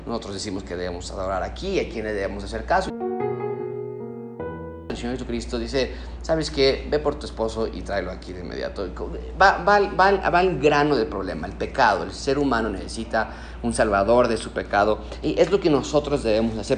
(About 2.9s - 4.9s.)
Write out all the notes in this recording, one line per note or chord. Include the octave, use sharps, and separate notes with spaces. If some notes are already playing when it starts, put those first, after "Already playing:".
Already playing: A#3
F#4
B2 G#4
G#4
B2
A#3
E2 B4